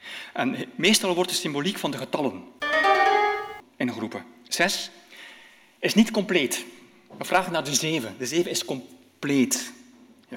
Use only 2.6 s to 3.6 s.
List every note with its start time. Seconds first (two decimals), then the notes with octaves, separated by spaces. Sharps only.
2.62 D4
2.73 D#4
2.84 G4
2.95 F#4
3.06 G#4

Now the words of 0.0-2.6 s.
En meestal wordt de symboliek van de getallen